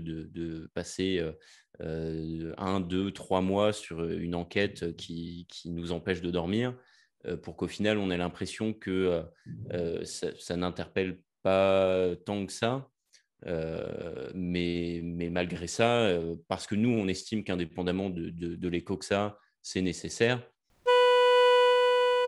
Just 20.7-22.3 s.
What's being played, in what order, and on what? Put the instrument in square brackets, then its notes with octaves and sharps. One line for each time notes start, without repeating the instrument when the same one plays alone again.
[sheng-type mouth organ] B4